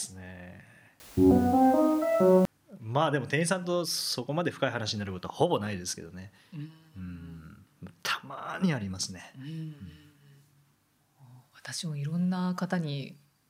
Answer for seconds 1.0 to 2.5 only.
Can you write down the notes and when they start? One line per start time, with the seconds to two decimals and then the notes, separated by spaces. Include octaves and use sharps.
1.17 F#2
1.31 B3
1.53 C4
1.74 D#4
2.02 E5
2.20 F#3